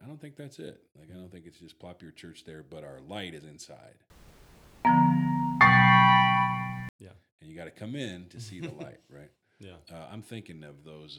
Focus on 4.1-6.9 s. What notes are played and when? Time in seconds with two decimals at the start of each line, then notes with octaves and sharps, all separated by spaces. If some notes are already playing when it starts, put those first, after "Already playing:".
4.85 D3 F3 B3 A#5
5.61 B2 F#3 G5 B5 C#6 A6 C7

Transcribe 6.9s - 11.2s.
yeah, and you got to come in to see the light, right? yeah, Uh, I'm thinking of those.